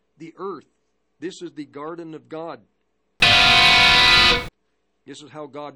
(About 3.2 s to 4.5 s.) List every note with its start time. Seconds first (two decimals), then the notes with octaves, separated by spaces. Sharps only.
3.23 B3 F4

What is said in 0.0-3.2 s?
the earth. This is the garden of God.